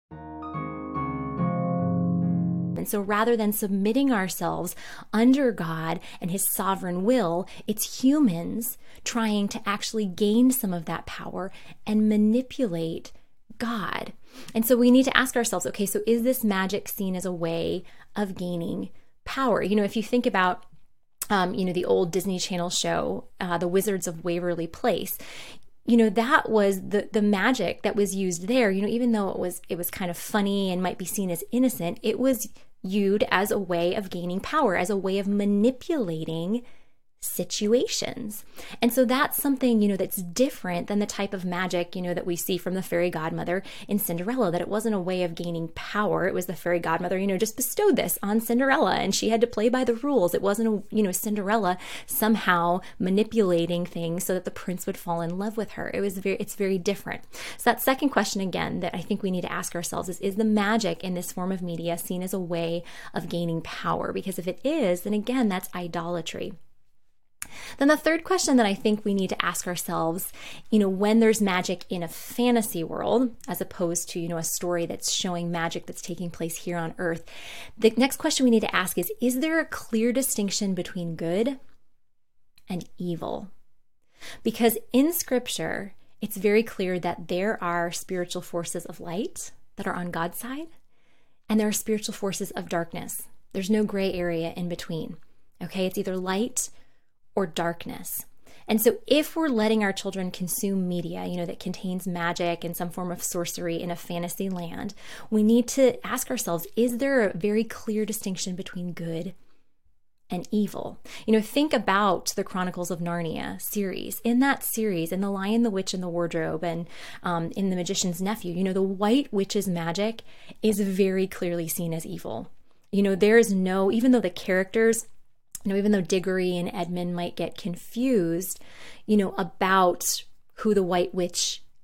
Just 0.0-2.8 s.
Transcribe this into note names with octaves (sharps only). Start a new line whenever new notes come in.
D#2 A#5
D#6
D#3 G#3 C4 C#6
C#2 C#6
C3 F3 G#3 C4 C#6
G#2
D#3 G#3 C4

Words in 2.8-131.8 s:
And so rather than submitting ourselves under God and His sovereign will, it's humans trying to actually gain some of that power and manipulate God. And so we need to ask ourselves okay, so is this magic seen as a way of gaining power? You know, if you think about um, you know, the old Disney Channel show, uh, The Wizards of Waverly Place. You know, that was the the magic that was used there. You know, even though it was it was kind of funny and might be seen as innocent, it was viewed as a way of gaining power, as a way of manipulating situations. And so that's something, you know, that's different than the type of magic, you know, that we see from the fairy godmother in Cinderella, that it wasn't a way of gaining power. It was the fairy godmother, you know, just bestowed this on Cinderella and she had to play by the rules. It wasn't, a, you know, Cinderella somehow manipulating things so that the prince would fall in love with her. It was very, it's very different. So that second question again that I think we need to ask ourselves is, is the magic in this form of media seen as a way of gaining power? Because if it is, then again, that's idolatry. Then the third question that I think we need to ask ourselves, you know, when there's magic in a fantasy world as opposed to, you know, a story that's showing magic that's taking place here on earth, the next question we need to ask is is there a clear distinction between good and evil? Because in scripture, it's very clear that there are spiritual forces of light that are on God's side, and there are spiritual forces of darkness. There's no gray area in between. Okay, it's either light or darkness. And so, if we're letting our children consume media, you know, that contains magic and some form of sorcery in a fantasy land, we need to ask ourselves is there a very clear distinction between good and evil? You know, think about the Chronicles of Narnia series. In that series, in The Lion, the Witch, and the Wardrobe, and um, in The Magician's Nephew, you know, the White Witch's magic is very clearly seen as evil. You know, there is no, even though the characters, you know, even though Diggory and Edmund might get confused, you know, about who the White Witch